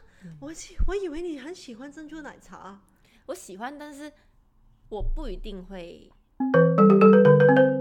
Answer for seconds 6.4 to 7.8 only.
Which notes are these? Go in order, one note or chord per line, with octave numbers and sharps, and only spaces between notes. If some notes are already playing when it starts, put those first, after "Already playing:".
Already playing: C4
E3 B4
G3 A4
G4
G3 A4
B4
D3 B4
B4
C4
C5